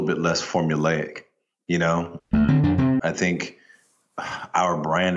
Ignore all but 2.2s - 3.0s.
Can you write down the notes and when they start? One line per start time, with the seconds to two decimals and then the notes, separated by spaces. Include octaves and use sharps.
2.33 D2 A3
2.48 D3 C4
2.63 F2 D4
2.78 C3 C4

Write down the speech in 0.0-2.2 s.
bit less formulaic. You know,